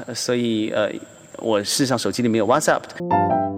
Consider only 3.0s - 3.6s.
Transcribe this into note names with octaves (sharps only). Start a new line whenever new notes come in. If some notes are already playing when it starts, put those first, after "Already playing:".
Already playing: F3
G2 F5 A5
G2 E5 G5